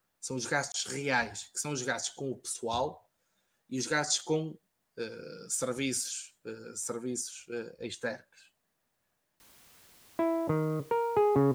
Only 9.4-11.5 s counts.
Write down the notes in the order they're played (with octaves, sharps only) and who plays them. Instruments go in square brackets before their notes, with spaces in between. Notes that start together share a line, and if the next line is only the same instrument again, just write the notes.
[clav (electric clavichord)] E4
D#3
A#4
G#4
C#3